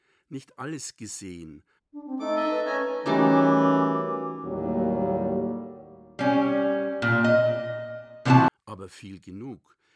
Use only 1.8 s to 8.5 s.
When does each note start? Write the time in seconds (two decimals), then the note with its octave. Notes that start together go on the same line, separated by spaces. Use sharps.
1.93 D4
2.06 C4
2.20 A3 D#4 D6
2.36 A4 D#5 E5
2.50 B4
2.66 C#4 G#5 A#5
3.06 E3 G3 A3 C#4 D#4 F#4 A#4 D6
4.45 D#2 A2 F#3 G3 A#3
6.19 G3 C#4
7.02 A#2
7.24 D#5
8.25 C3 E3 B3 D4 F#4 A5